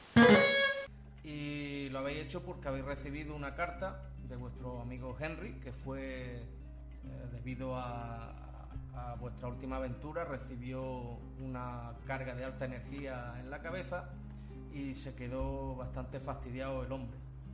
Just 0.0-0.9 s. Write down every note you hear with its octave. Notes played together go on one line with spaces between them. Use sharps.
A#3
B4
G#3
C#5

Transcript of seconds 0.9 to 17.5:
Y lo habéis hecho porque habéis recibido una carta de vuestro amigo Henry, que fue eh, debido a vuestra última aventura, recibió una carga de alta energía en la cabeza y se quedó bastante fastidiado el hombre.